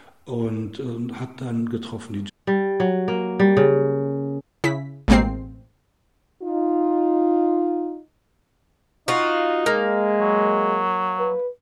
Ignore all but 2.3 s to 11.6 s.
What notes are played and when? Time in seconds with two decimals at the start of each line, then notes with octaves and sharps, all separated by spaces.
2.47 G3
2.80 F#3
3.08 A#3
3.40 G3
3.57 C#3
4.64 C#3 E4 B6
5.08 A1 B2 G#3 A#3 C4 C7
6.43 D#4 F4
9.08 D#4 F4 F#4
9.66 G#3 A#3
10.20 F#3
11.19 B4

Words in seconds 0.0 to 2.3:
Und, und hat dann getroffen die